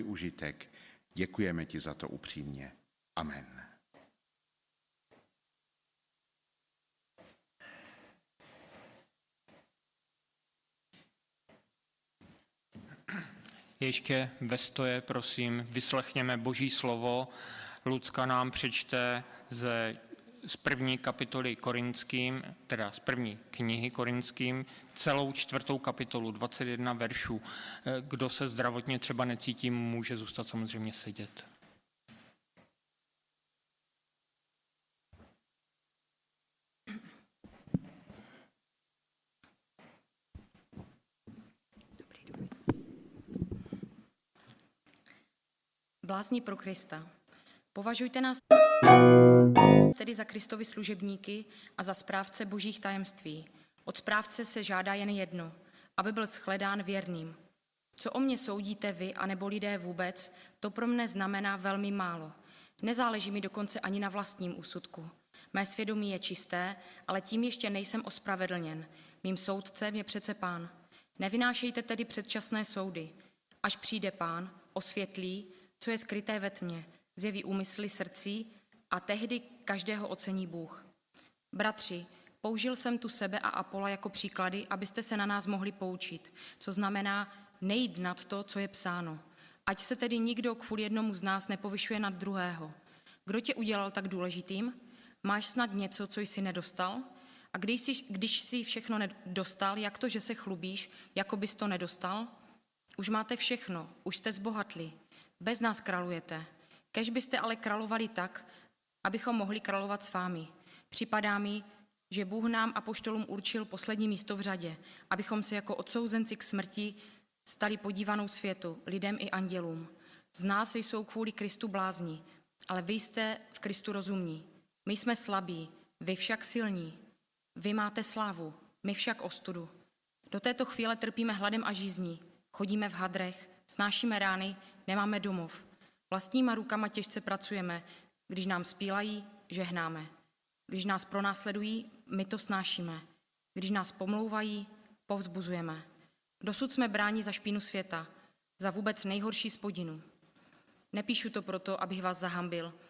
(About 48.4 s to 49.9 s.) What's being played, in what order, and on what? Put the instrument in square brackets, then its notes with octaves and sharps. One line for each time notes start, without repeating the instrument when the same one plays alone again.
[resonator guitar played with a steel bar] D#5 E5
[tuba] B2 [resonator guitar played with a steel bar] E3 F3 F#5
[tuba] G#1 [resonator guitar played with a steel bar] B3 A#5